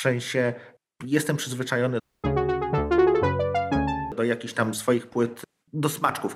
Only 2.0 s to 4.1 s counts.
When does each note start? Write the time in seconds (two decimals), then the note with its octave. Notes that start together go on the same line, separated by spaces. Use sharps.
2.24 D2 C#3 G#4
2.36 F#4
2.49 F#4
2.61 G#4
2.73 D2 D3 A4
2.91 F4
2.98 F#4
3.07 G#4
3.14 A4
3.22 F#2 C#3 B4
3.39 D5
3.54 F5
3.71 D2 C#3 G#5
3.87 A5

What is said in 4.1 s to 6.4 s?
do jakichś tam swoich płyt, do smaczków,